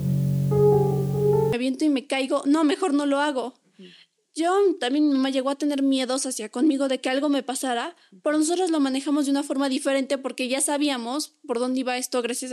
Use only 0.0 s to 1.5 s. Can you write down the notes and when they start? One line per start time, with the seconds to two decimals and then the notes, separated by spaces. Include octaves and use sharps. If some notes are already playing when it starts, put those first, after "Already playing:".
Already playing: F#1
0.51 G#4
0.72 G4
0.92 G4
1.14 G#4
1.33 A4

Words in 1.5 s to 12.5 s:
aviento y me caigo, no, mejor no lo hago. Yo también me llegó a tener miedos hacia conmigo de que algo me pasara, pero nosotros lo manejamos de una forma diferente porque ya sabíamos por dónde iba esto gracias